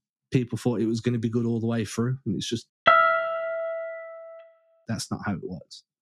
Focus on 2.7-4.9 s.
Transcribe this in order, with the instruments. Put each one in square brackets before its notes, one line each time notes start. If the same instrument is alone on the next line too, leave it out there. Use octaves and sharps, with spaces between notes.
[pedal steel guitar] E5 E6 F6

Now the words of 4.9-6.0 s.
that's not how it works.